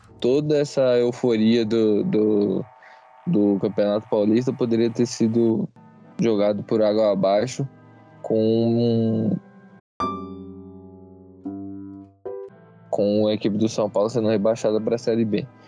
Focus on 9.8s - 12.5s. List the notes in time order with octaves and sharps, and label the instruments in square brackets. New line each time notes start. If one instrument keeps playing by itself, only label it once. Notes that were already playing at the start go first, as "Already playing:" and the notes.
[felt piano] F#2 G3 [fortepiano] D6
[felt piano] G2
G4 B4